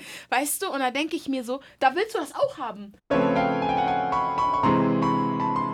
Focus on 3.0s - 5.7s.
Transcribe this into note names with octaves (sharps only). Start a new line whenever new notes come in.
C#3 F3 A3 C4 B4 C#5
F5 G5
G#5
G5
F#5 G#5
F#5 G#5
B5 C#6
B5 C#6
C#6
C3 E3 G#3 C4 A#5 C6
B5 C#6
A5 B5
C6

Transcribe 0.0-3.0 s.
Weißt du, und da denke ich mir so, da willst du das auch haben.